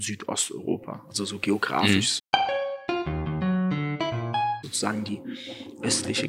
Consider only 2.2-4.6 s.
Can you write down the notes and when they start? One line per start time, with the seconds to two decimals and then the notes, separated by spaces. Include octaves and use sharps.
2.34 G5
2.49 C#5
2.89 F4
3.06 D#2
3.26 D#2
3.42 F#3
3.71 D3
4.01 E4
4.12 A#2
4.34 G#5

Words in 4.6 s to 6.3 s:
mhm. sozusagen die östliche